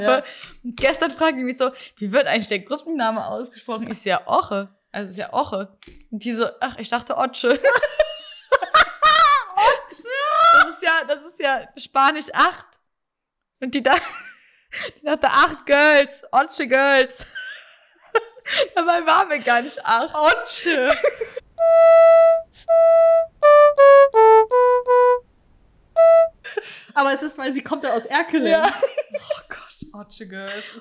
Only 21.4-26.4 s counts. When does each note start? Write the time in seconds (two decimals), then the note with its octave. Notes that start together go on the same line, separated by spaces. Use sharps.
21.61 E5
22.70 E5
23.43 D5
23.78 C#5
24.15 A4
24.52 B4
24.88 B4
25.97 E5